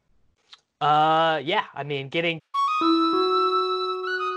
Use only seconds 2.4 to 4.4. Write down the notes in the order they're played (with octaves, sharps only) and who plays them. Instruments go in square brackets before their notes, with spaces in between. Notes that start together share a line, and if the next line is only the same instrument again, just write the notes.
[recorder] C#6
D#6
[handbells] E4 [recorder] E6
[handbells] F#4
[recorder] E6
F#6
D#6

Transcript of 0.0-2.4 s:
Uh, yeah. I mean, getting